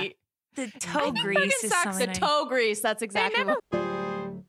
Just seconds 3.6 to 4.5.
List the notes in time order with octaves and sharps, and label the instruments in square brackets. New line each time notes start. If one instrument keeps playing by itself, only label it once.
[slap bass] D1 F#3 A3 [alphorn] G3 [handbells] F4 D5 [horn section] G#4 C5